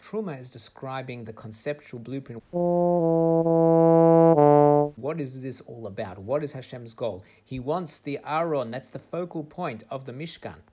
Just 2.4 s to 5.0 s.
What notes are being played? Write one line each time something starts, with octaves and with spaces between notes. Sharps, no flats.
F3
E3
E3
D3